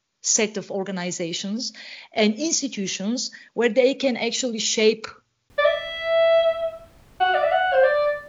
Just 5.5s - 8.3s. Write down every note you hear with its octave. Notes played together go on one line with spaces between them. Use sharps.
D5
E5
F#5
D5
E5
F#5
C5
D5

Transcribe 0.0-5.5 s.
set of organizations and institutions where they can actually shape